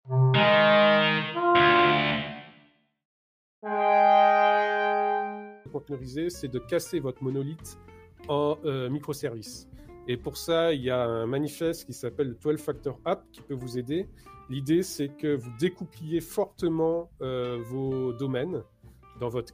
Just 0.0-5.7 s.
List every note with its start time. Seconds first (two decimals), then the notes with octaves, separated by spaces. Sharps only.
0.07 C3
0.35 D#3 G#3
1.34 F4
1.56 D2
3.65 G#3 G5